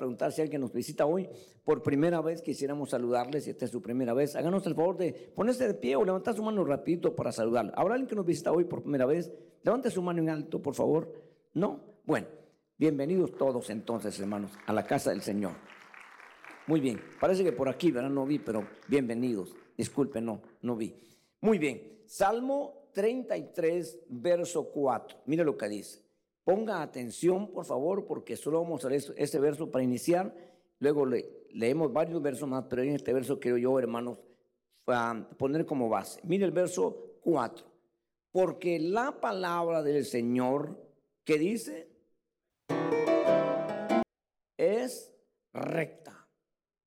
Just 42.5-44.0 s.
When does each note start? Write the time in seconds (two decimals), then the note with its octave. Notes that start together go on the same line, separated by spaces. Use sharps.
42.69 D#3 E3 D4 F#4
42.92 A#4
43.07 E4 F#4 D5
43.25 D#3 G3 C4 D4 E4
43.69 G#3
43.89 G#3 A#3 E4 F4 F5 G5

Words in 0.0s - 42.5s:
preguntar si alguien nos visita hoy por primera vez, quisiéramos saludarles, si esta es su primera vez. Háganos el favor de ponerse de pie o levantar su mano rapidito para saludarle. ¿Habrá alguien que nos visita hoy por primera vez? Levante su mano en alto, por favor. ¿No? Bueno, bienvenidos todos entonces, hermanos, a la casa del Señor. Muy bien, parece que por aquí, ¿verdad? No vi, pero bienvenidos. Disculpen, no, no vi. Muy bien, Salmo 33, verso 4. Mire lo que dice. Ponga atención, por favor, porque solo vamos a leer ese verso para iniciar. Luego leemos varios versos más, pero en este verso quiero yo, hermanos, poner como base. Mire el verso 4. Porque la palabra del Señor que dice